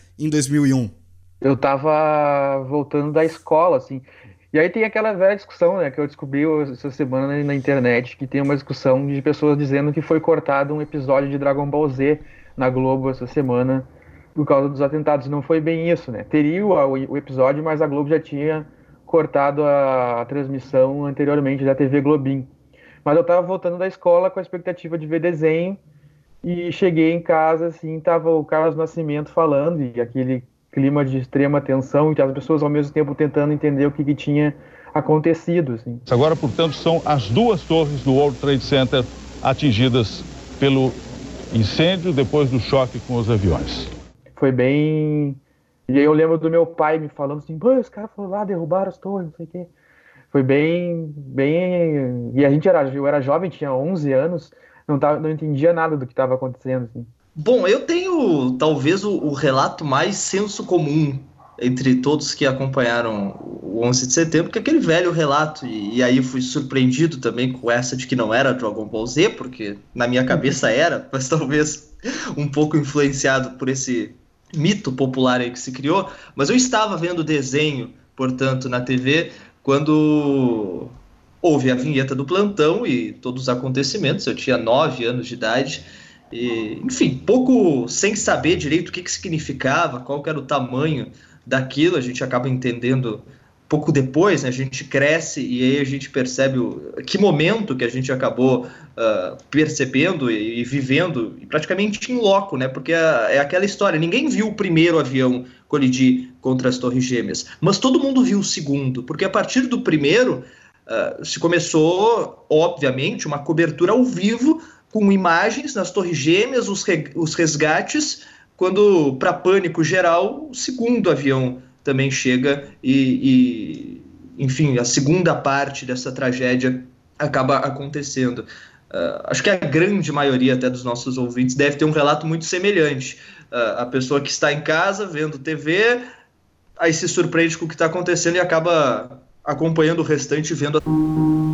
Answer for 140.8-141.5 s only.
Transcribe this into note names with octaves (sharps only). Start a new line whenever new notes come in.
D#3
D#3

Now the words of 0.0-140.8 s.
em 2001? Eu tava voltando da escola, assim. E aí tem aquela velha discussão, né, que eu descobri essa semana na internet, que tem uma discussão de pessoas dizendo que foi cortado um episódio de Dragon Ball Z na Globo essa semana por causa dos atentados. Não foi bem isso, né? Teria o, o episódio, mas a Globo já tinha cortado a, a, transmissão anteriormente da TV Globin. Mas eu tava voltando da escola com a expectativa de ver desenho e cheguei em casa, assim, tava o Carlos Nascimento falando e aquele clima de extrema tensão e as pessoas ao mesmo tempo tentando entender o que, que tinha acontecido. Assim. Agora, portanto, são as duas torres do World Trade Center atingidas pelo incêndio depois do choque com os aviões. Foi bem. E aí eu lembro do meu pai me falando assim: Pô, os caras foram lá, derrubaram as torres, não sei o quê. Foi bem. bem... E a gente era, eu era jovem, tinha 11 anos, não, tava, não entendia nada do que estava acontecendo. Assim. Bom, eu tenho talvez o, o, relato mais senso comum entre todos que acompanharam o 11 de setembro, que é aquele velho relato, e, e, aí fui surpreendido também com essa de que não era Dragon Ball Z, porque na minha cabeça era, mas talvez um pouco influenciado por esse mito popular aí que se criou, mas eu estava vendo o desenho, portanto, na TV, quando houve a vinheta do plantão e todos os acontecimentos, eu tinha nove anos de idade, e, enfim, pouco sem saber direito o que, que significava, qual que era o tamanho daquilo, a gente acaba entendendo pouco depois, né, a gente cresce e aí a gente percebe o, que momento que a gente acabou uh, percebendo e, e, vivendo, praticamente em loco, né, porque é, é, aquela história, ninguém viu o primeiro avião colidir contra as torres gêmeas, mas todo mundo viu o segundo, porque a partir do primeiro uh, se começou, obviamente, uma cobertura ao vivo com imagens nas torres gêmeas, os, re, os resgates, quando, para pânico geral, o segundo avião também chega e, e, enfim, a segunda parte dessa tragédia acaba acontecendo. Uh, acho que a grande maioria até dos nossos ouvintes deve ter um relato muito semelhante. Uh, a pessoa que está em casa vendo TV, aí se surpreende com o que está acontecendo e acaba acompanhando o restante, vendo a